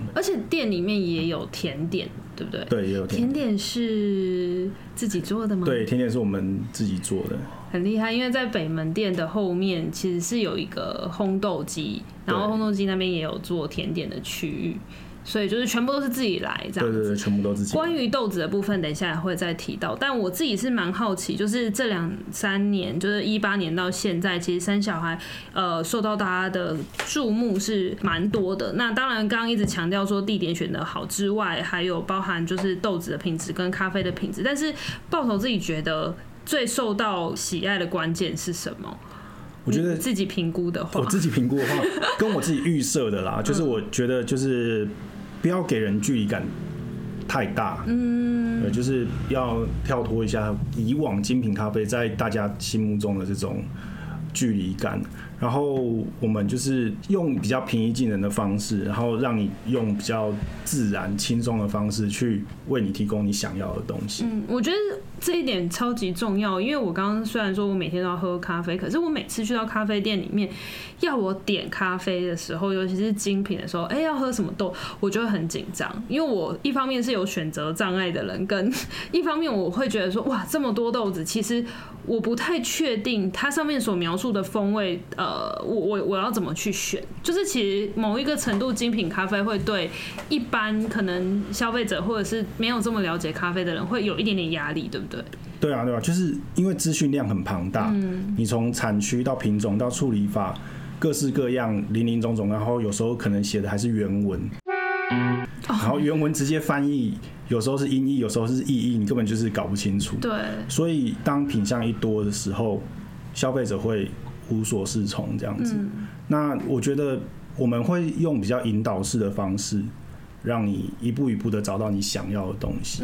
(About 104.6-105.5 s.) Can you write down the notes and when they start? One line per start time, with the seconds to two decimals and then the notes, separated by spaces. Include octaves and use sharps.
104.66 F#4 G4
105.11 B2